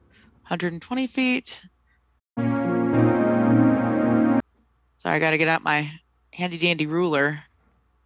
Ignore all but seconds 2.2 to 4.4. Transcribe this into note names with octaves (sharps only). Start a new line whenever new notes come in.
A#2 A#3 C#4
F3
A#2 C4 D#4
G#3
A#2
A#2
A#2